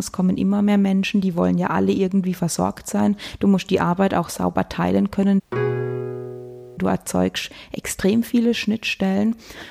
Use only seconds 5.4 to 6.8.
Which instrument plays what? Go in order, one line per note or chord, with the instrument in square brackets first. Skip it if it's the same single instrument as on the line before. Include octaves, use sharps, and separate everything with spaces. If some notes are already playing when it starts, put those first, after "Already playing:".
[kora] B2 G#4